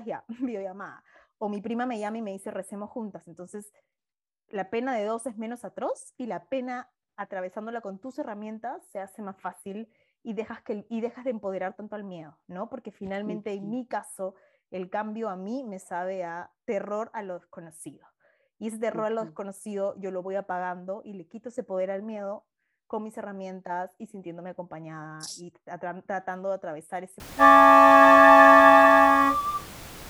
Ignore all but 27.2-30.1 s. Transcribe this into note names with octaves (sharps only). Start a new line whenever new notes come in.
C#4 E5 G#5 A5 D6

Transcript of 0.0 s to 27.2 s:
ya, videollamada. O mi prima me llama y me dice, recemos juntas. Entonces, la pena de dos es menos atroz y la pena atravesándola con tus herramientas se hace más fácil y dejas, que, y dejas de empoderar tanto al miedo, ¿no? Porque finalmente en mi caso, el cambio a mí me sabe a terror a lo desconocido. Y ese terror a lo desconocido yo lo voy apagando y le quito ese poder al miedo con mis herramientas y sintiéndome acompañada y tratando de atravesar ese